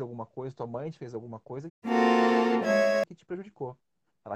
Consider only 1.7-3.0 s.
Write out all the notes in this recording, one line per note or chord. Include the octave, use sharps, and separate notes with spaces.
A#3 C4 F4 F#4 A4 A#4
G#3 C#5 E5 G#6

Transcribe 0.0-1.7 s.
alguma coisa, tua mãe te fez alguma coisa